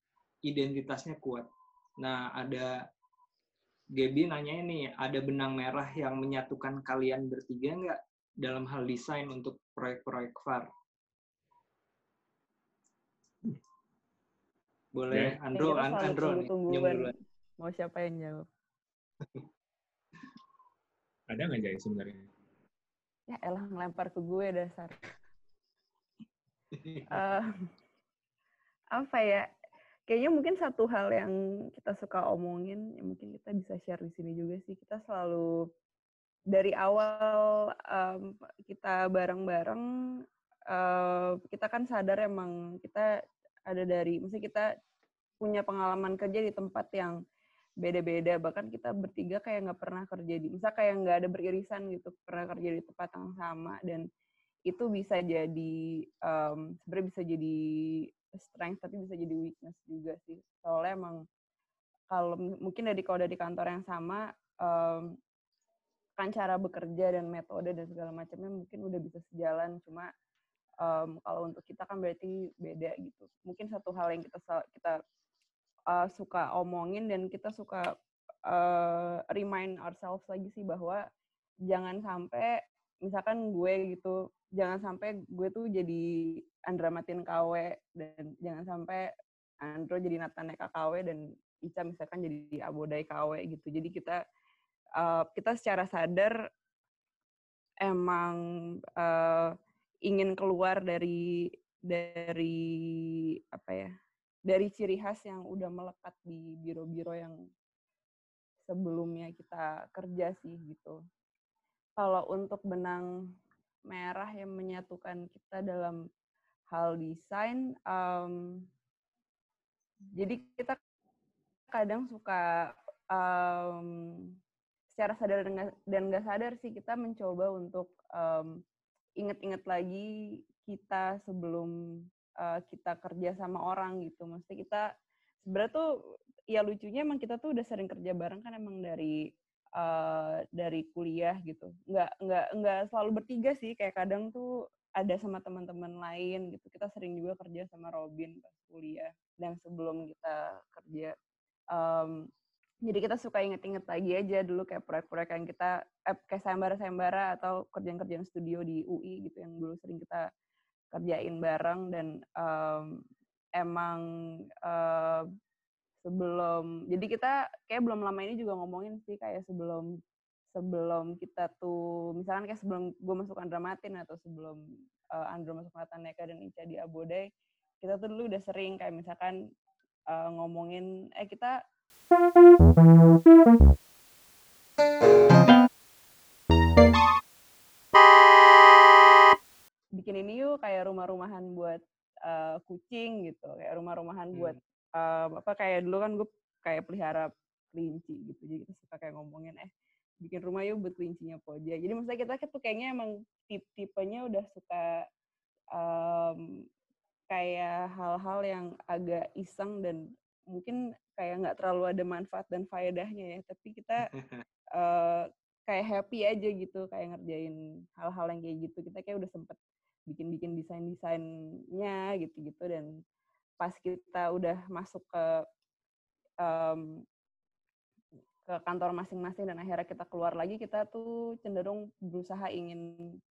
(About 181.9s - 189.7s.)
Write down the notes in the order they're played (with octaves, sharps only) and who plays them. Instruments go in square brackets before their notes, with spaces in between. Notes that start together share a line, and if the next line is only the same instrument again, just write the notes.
[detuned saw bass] F4
F4
E2
E3
E4
A#3
C#2
[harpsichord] D4
F#2 A#2 C#3
[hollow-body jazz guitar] C#3 F3 [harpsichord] C4 D#5
[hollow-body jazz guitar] B3 F5 G5
[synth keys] E2 A#5
E2 A#3 D5 C7
A5 C6 C#6 D#6
[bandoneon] G4 G#4 D#5 B5 C6